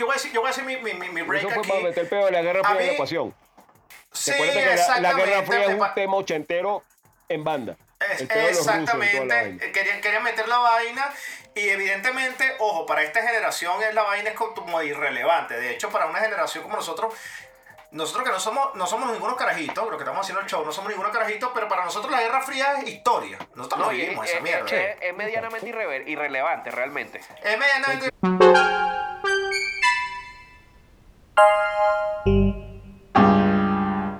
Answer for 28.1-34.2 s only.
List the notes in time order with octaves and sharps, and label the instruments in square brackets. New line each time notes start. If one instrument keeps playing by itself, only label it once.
[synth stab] F#3
F#4 G#4 A4 C5 C#5
G5 G#5 F6 G6
G4 G6
C#7 D7
B5 A6 C7 E7
[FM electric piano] D#5 G#5 C6 F6
G1 G3
[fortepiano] C#2 G2 G4 G#4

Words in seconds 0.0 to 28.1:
yo voy a decir, yo voy a decir mi, mi, mi, break Eso fue aquí. para meter peo de la Guerra en mí- la ecuación. Sí, que la-. Guerra Fría es un tema ochentero en banda. Es- rusos exactamente, vaina. eh, querían, querían meter la vaina y evidentemente, ojo, para esta generación es la vaina es como irrelevante. De hecho, para una generación como nosotros, nosotros que no somos, no somos ningunos carajitos, lo que estamos haciendo el show, no somos ningunos carajitos, pero para nosotros la Guerra Fría es historia. Nosotros no, No, vivimos es, esa es- mierda. es- es medianamente irrever- irrelevante realmente. Es medianamente-